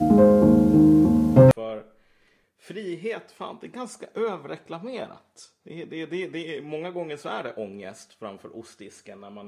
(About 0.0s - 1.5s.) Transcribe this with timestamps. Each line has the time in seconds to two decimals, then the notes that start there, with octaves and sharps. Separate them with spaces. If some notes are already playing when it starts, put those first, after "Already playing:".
Already playing: D#2 D#3 F5
0.10 G#3
0.18 C5
0.42 D#2
0.73 D#3
1.04 D#2
1.36 C3 C5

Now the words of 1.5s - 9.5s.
För frihet, fan det är ganska överreklamerat. Det, är- det, det, det, många gånger så är det ångest framför ostdisken när man